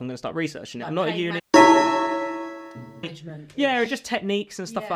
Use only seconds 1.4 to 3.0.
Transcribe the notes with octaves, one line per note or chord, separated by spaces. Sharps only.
E4 C#5 E5 A5